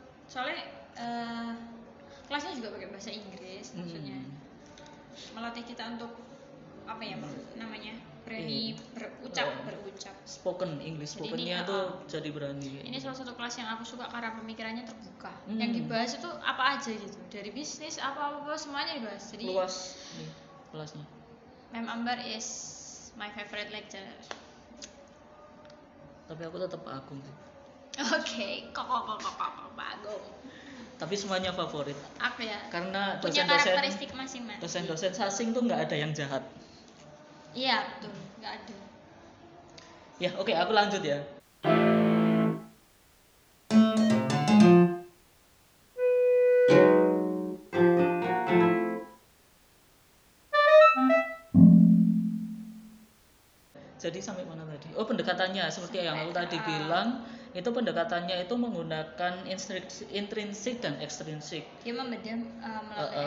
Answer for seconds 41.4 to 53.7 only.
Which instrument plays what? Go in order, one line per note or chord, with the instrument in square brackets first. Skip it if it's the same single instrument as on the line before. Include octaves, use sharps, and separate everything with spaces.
[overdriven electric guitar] E3 A3 [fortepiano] E4 F4 G4
[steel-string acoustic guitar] A3
D#5
C3
D3
G#3
F3
[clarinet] B4
[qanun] F#3 G#3 D#4
[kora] F3 G4 C5
D4 D#5
A#3 F#4
F3 A3 C4
E4
[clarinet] D5
D#5
E6
C4
E5
[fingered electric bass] F3 G#3 A3 C4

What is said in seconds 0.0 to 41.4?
soalnya eh, kelasnya juga pakai bahasa Inggris Hmm. maksudnya melatih kita untuk apa ya namanya berani berucap Oh. berucap Spoken English, Jadi spokennya ini, tuh uh, jadi berani. ini salah satu kelas yang aku suka karena pemikirannya terbuka Hmm. yang dibahas itu apa aja gitu dari bisnis apa apa semuanya dibahas jadi luas nih kelasnya. Mem Ambar is my favorite lecturer Tapi aku tetap agung sih. oke kok kok kok kok kok kok bagus Tapi semuanya favorit apa ya karena punya dosen-dosen karakteristik masing-masing dosen-dosen sasing tuh nggak ada yang jahat. iya betul nggak ada Ya oke aku lanjut ya.